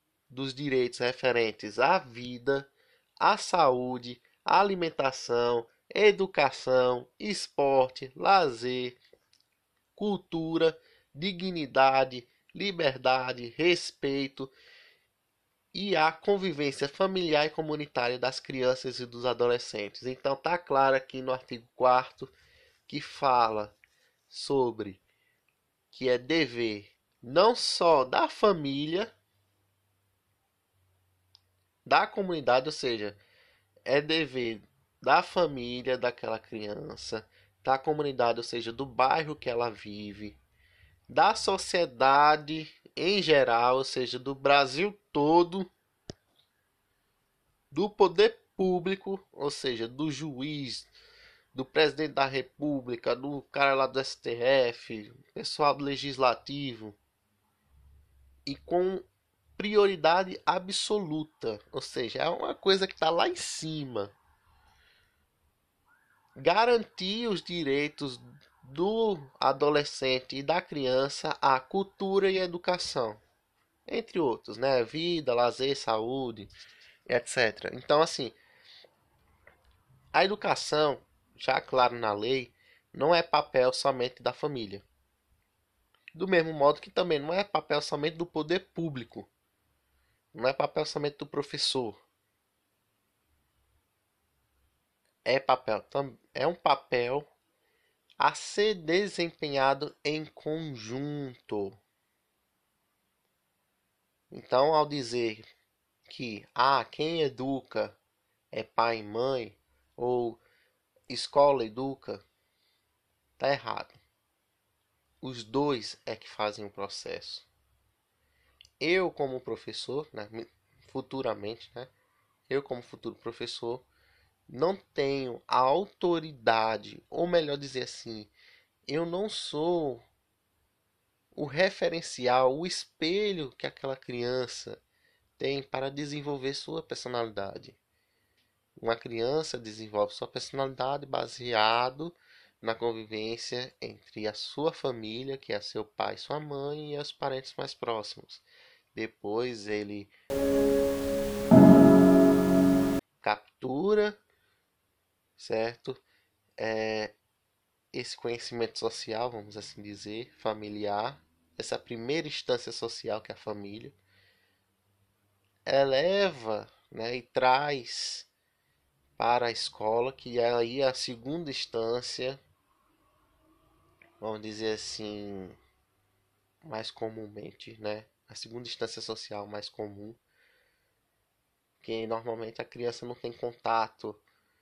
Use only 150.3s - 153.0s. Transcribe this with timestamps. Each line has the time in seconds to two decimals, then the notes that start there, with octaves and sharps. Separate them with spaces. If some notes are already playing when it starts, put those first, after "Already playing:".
Already playing: G#3 C#4
151.51 F#2 C#3 G#3 E4